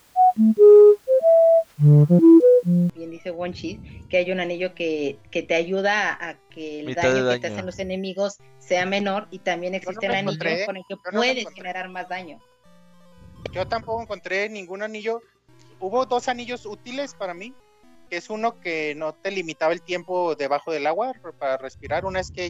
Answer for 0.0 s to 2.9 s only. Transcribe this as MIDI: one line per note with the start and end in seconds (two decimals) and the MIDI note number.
0.17 0.29 78
0.38 0.51 57
0.58 0.90 68
1.08 1.22 72
1.22 1.58 76
1.79 2.03 50
2.09 2.18 53
2.21 2.38 64
2.42 2.58 71
2.65 2.86 53